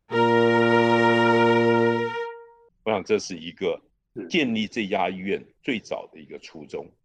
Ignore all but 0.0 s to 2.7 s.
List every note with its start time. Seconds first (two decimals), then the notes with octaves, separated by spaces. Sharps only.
0.13 A#2 A#4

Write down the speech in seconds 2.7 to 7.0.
我想这是一个建立这家医院最早的一个初衷，